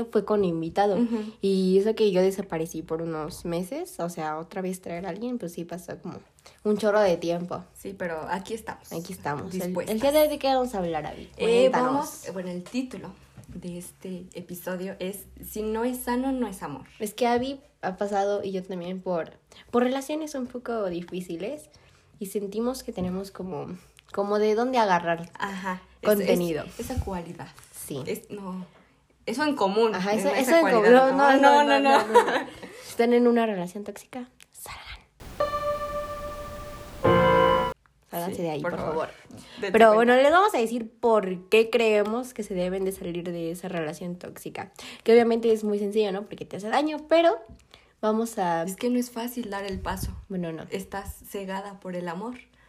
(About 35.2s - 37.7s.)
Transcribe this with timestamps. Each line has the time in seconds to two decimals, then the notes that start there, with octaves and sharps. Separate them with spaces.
35.40 D5
37.04 D2 A#2 F3 C5 B5